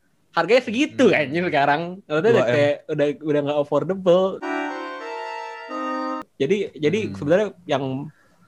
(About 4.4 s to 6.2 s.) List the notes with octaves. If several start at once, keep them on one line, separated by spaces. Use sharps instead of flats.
D4 E4 F#4 G5 A#5
C5 C6 C#6
A#4 E5 A5 A#5
C4 D#4 A#5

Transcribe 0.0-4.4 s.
Harganya segitu Hmm. kan sekarang. Udah 2M. kayak udah udah nggak affordable.